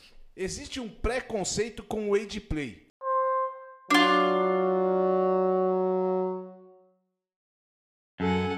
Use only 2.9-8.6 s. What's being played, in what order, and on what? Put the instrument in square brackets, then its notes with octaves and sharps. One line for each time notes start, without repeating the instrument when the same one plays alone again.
[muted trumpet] C5
[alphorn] F#3 [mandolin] D4 F4
[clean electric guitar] F#2 [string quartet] A4 F#5 G#5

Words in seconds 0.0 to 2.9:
Existe um preconceito com o age play.